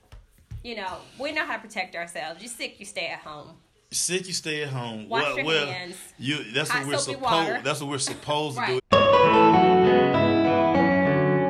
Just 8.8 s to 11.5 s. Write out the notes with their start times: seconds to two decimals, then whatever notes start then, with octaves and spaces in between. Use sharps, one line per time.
8.92 G#2 C#5
9.13 B4
9.23 E3 A3
9.33 A4
9.53 F#2 F#4
9.83 C#3 G#3 B3
10.14 G#2 E4
10.45 E3 B3
10.74 F#2 C#4
11.05 D3 F#3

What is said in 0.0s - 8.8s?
you know we know how to protect ourselves you're sick you stay at home Sick, you stay at home. Wash well, your well, hands. You. That's Hot what we're supposed. That's what we're supposed to do.